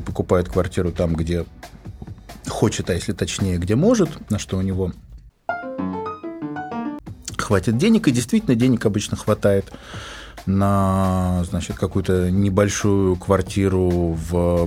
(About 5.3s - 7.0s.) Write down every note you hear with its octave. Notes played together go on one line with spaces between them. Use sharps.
F5
C4
F#2
A4
D#6
E4
D3
F#5
A#3
D4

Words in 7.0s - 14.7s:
хватит денег, и действительно денег обычно хватает на значит, какую-то небольшую квартиру в